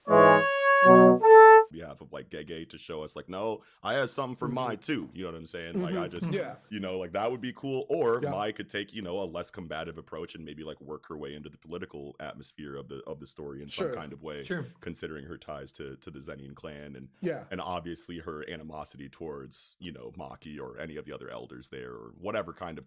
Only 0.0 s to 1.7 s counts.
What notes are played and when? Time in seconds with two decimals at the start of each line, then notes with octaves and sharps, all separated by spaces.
0.08 G#2 E3 G#3 C#5
0.84 B2 F#3
1.22 A4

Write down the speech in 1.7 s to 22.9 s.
behalf of like Gege to show us like, no, I have something for Mai too. You know what I'm saying? Like I just Mm-hmm. Yeah. you know, like that would be cool. Or Yeah. Mai could take, you know, a less combative approach and maybe like work her way into the political atmosphere of the of the story in Sure. some kind of way, Sure. considering her ties to to the Zenin clan and yeah. and obviously her animosity towards, you know, Maki or any of the other elders there or whatever kind of